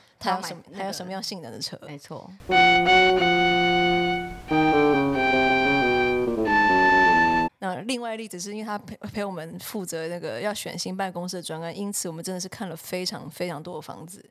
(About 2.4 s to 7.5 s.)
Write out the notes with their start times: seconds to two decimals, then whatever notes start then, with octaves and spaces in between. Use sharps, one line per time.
2.49 F#3
2.53 F3 F#5
2.87 F#3 F#5
3.19 F3 F#5
4.51 D#3 G5
4.73 D3
4.94 C#3
5.16 C3 G5
5.33 C3
5.50 C3
5.65 C#3
5.82 B2
6.27 A#2
6.37 A2
6.47 G#2 A5
6.69 F#2
6.91 F#2
7.05 F2
7.13 E2